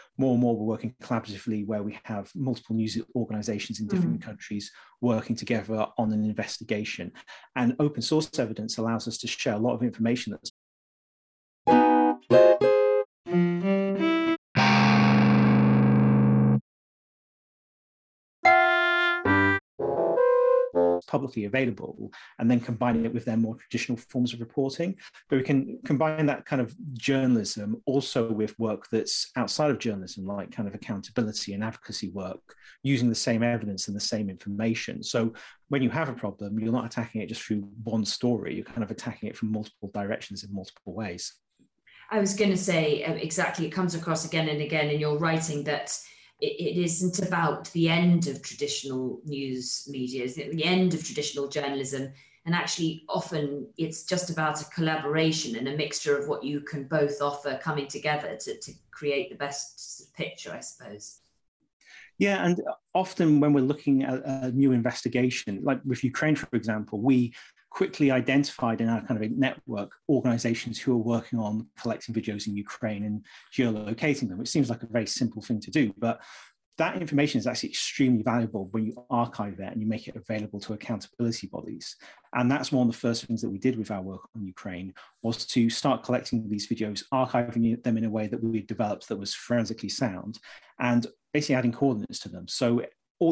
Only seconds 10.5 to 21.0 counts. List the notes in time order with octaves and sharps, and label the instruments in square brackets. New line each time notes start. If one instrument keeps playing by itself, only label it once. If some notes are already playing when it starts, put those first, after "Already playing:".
[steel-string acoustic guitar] B3 D#4 F#4 B4 G#5
F4 F#4 G#4 C5 D#5
G#4 C5
[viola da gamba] F3
G3
E4
[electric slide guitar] C3 G#3 G5 A#5
[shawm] F4 [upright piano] E5 [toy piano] F#5
[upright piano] G2 D4 [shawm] G4
[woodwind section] F2 A#2 C#3
C#3 E3 F3 G3 A3
B4 C5
F2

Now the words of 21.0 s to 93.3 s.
publicly available and then combine it with their more traditional forms of reporting. But we can combine that kind of journalism also with work that's outside of journalism, like kind of accountability and advocacy work, using the same evidence and the same information. So when you have a problem, you're not attacking it just through one story. You're kind of attacking it from multiple directions in multiple ways. I was going to say uh, exactly. It comes across again and again in your writing that it, isn't about the end of traditional news media, it's the end of traditional journalism. And actually, often it's just about a collaboration and a mixture of what you can both offer coming together to, to create the best picture, I suppose. Yeah, and often when we're looking at a new investigation, like with Ukraine, for example, we quickly identified in our kind of network organizations who are working on collecting videos in Ukraine and geolocating them, which seems like a very simple thing to do. But that information is actually extremely valuable when you archive it and you make it available to accountability bodies. And that's one of the first things that we did with our work on Ukraine was to start collecting these videos, archiving them in a way that we developed that was forensically sound, and basically adding coordinates to them. So all